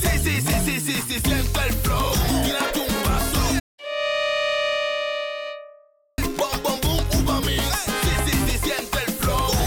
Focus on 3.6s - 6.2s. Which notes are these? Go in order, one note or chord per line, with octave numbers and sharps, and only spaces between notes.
D5 D#5